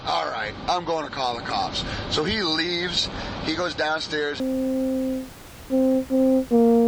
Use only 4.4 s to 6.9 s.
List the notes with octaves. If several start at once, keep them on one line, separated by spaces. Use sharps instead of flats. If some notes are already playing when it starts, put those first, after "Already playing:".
Already playing: C4
C4
C4
A#3